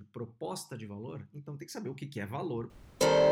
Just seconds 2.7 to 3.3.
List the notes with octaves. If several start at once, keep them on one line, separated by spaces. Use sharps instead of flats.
D#2 D#3 G3 C4 A4 C5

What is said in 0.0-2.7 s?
proposta de valor. Então tem que saber o que, que é valor